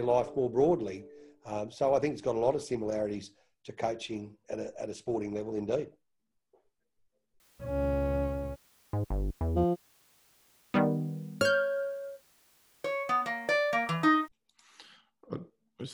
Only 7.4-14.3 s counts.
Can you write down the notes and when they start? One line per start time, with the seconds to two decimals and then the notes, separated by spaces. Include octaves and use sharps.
7.63 C#2 C#4
8.93 G#2
9.10 G1
9.41 E2
9.56 F3
10.74 D#3 G3 B3
11.41 C#5 F6 G6
12.84 C#5
13.09 B3
13.26 A#3
13.49 D5
13.73 A#3
13.89 E3
14.03 D#4